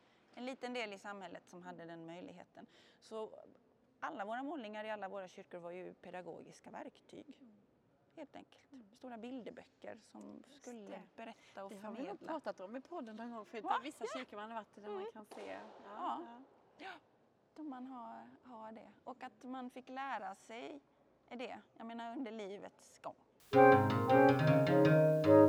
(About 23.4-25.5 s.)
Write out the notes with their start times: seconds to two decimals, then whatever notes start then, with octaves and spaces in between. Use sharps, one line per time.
23.53 C3 C#4 G#4 C5 G5
23.72 G#2
23.90 A#2
24.09 C3 C#4 G#4 C5 G5
24.29 C3
24.39 D#3
24.47 C#3
24.66 F3 D#4 G#4 C#5
24.85 D#3
25.24 G#2 D#4 G#4 C#5